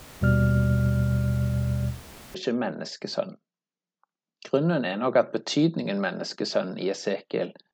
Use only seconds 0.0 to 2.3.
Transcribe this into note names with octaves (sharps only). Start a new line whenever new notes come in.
D#2 B2 G3 D5 F6